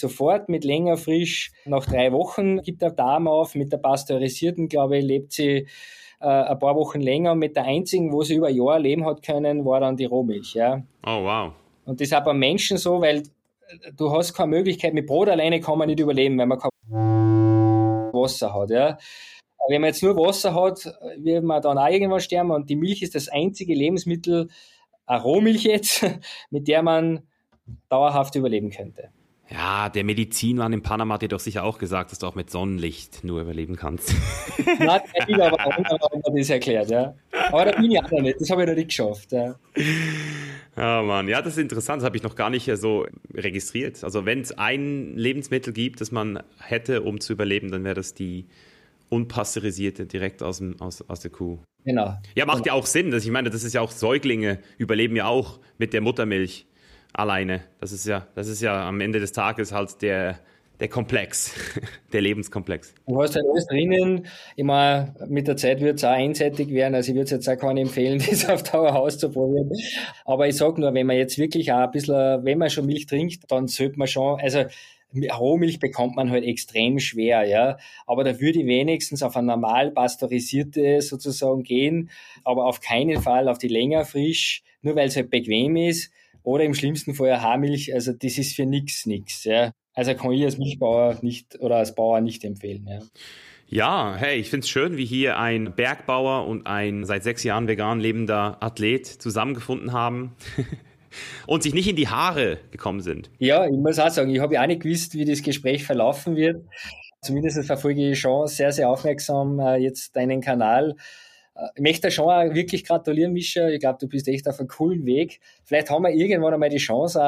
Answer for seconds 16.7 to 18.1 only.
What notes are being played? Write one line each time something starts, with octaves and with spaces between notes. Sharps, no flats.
A2